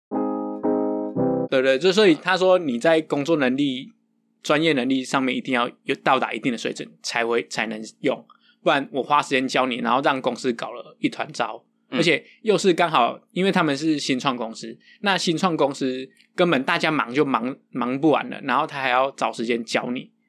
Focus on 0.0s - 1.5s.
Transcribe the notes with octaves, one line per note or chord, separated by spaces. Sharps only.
G#3 C4 D#4 G#4
G#3 C4 D#4 G#4
C3 E3 G3 C4